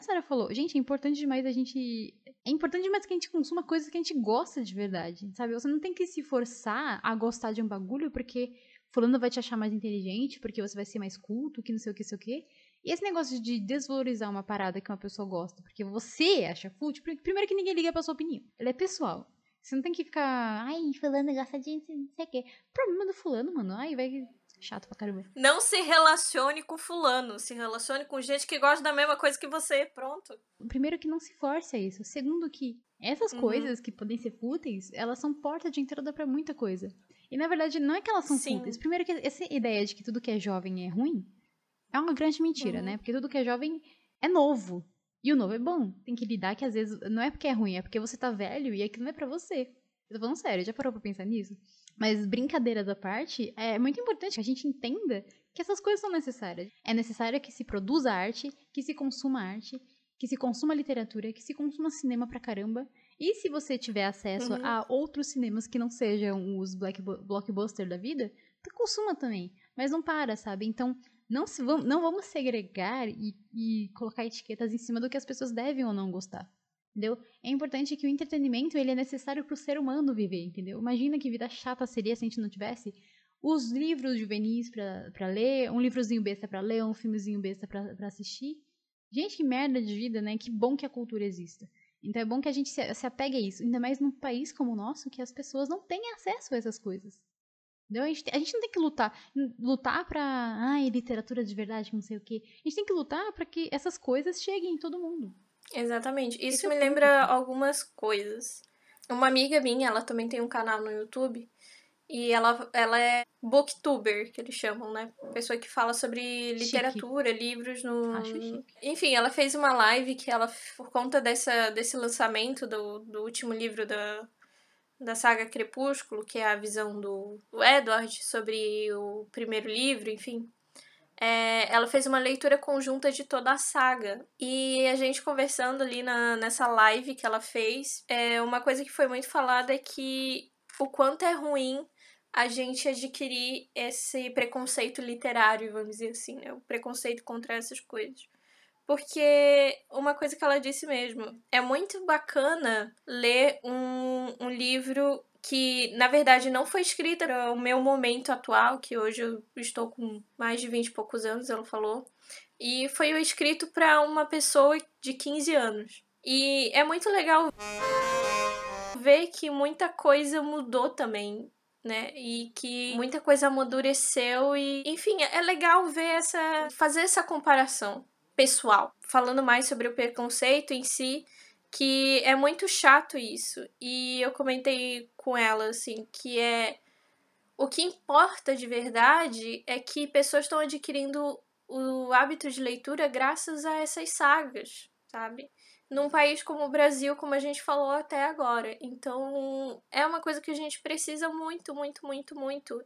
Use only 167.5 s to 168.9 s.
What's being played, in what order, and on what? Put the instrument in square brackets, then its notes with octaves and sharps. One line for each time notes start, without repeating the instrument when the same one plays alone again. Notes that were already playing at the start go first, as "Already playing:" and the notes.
[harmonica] G#3
[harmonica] A3 [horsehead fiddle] C5
[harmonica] A#3
G#3
G3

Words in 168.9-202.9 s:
ver que muita coisa mudou também, né? E que muita coisa amadureceu e, enfim, é legal ver essa fazer essa comparação pessoal, falando mais sobre o preconceito em si, que é muito chato isso. E eu comentei com ela assim que é o que importa de verdade é que pessoas estão adquirindo o hábito de leitura graças a essas sagas, sabe? Num país como o Brasil, como a gente falou até agora. Então, é uma coisa que a gente precisa muito, muito, muito, muito